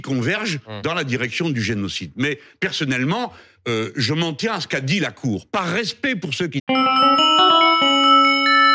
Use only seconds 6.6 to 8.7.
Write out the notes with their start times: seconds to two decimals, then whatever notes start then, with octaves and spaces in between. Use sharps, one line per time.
6.69 C4
6.75 E6
6.86 C4
6.96 E6
7.02 C#4
7.18 D#4 F#7
7.39 F#4 F#7
7.50 E4
7.61 C#7
7.82 C#4 F#7
8.04 E6
8.25 C#7
8.46 A6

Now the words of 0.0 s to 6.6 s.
convergent Hum. dans la direction du génocide. Mais personnellement, euh, je m'en tiens à ce qu'a dit la Cour, par respect pour ceux qui